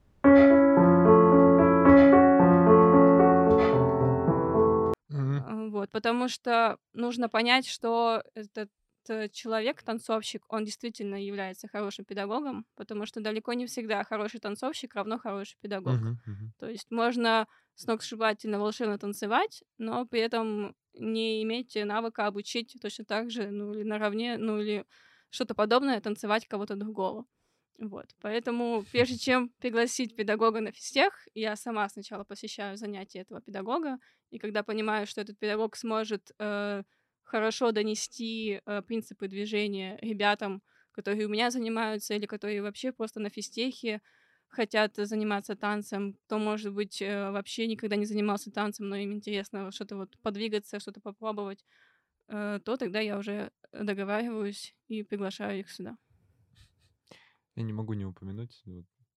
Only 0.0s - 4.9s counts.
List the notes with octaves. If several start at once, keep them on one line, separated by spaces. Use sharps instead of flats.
C#4
E4
F3
A3
C#4
E4
C#4
F#4
F3
A3
C#4
F#4
A3
C3
C3
E3
A3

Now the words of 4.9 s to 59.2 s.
Мгм. вот, потому что нужно понять, что этот э, человек, танцовщик, он действительно является хорошим педагогом, потому что далеко не всегда хороший танцовщик равно хороший педагог. Мгм. То есть можно сногсшибательно волшебно танцевать, но при этом не иметь навыка обучить точно так же, ну или наравне, ну или что-то подобное танцевать кого-то другого. Вот, поэтому прежде чем пригласить педагога на физтех, я сама сначала посещаю занятия этого педагога, и когда понимаю, что этот педагог сможет э, хорошо донести э, принципы движения ребятам, которые у меня занимаются или которые вообще просто на физтехе хотят заниматься танцем, кто, может быть, э, вообще никогда не занимался танцем, но им интересно что-то вот подвигаться, что-то попробовать, э, то тогда я уже договариваюсь и приглашаю их сюда. Я не могу не упомянуть.